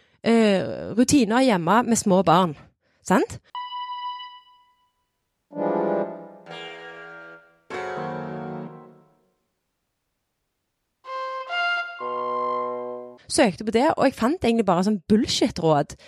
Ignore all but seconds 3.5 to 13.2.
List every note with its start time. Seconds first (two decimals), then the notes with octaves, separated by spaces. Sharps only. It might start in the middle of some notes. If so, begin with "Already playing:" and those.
3.55 B5
5.53 E3 F3 G3 G#3 D4
6.46 E2 A#3
7.70 F#2 C#3 A4 C5 C#5 E5 F#5
7.97 D#3 F#3 A#3 C5 E5 G5
11.06 C5
11.48 F5
12.00 B2 C6